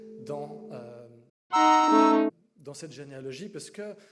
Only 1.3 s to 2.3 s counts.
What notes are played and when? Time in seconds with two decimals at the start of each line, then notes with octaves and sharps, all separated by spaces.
1.53 D#4 F#5 A#5 C6 E6
1.90 A3 C#4 D#4